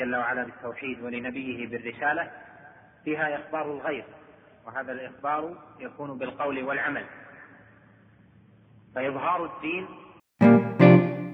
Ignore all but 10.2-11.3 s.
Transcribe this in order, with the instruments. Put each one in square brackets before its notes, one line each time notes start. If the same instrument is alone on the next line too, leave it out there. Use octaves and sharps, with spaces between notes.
[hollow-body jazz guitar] A#2 G3 A#3
C3 F3 D4 F4 D5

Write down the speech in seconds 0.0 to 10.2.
جل وعلا بالتوحيد ولنبيه بالرسالة فيها إخبار الغير وهذا الإخبار يكون بالقول والعمل. فإظهار الدين